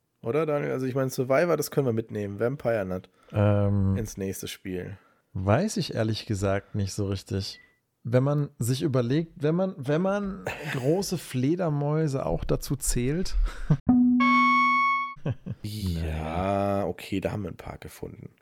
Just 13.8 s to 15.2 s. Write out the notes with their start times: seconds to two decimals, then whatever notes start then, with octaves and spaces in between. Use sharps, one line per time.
13.89 B3
14.20 C#6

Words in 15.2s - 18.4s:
ja, okay, da haben wir ein paar gefunden.